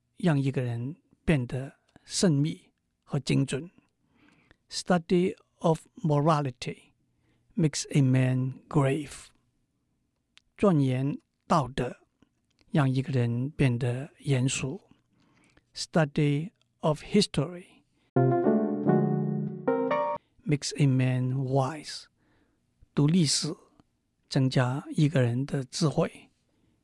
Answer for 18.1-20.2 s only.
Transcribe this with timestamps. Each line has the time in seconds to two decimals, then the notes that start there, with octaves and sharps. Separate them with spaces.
18.16 C3 F4
18.32 F4
18.44 G#3 A3 D4 F#4
18.86 D3 F3 G#3 F#4
19.68 C4 A#4
19.91 D5 A#5 C#6 D6